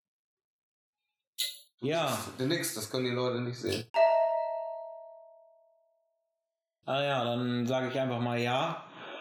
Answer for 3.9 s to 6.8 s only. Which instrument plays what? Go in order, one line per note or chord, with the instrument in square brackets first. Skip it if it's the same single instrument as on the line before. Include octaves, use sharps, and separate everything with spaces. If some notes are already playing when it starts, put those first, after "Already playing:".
[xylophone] D#5 E5 A5 A#5